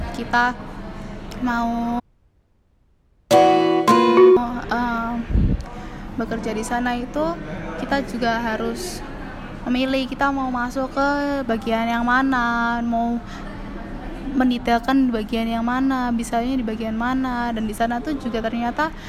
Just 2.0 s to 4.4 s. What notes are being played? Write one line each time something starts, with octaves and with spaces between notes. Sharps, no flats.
E3 B3 F#4 D5 F#5
A#3 F4 B4 C6
F#4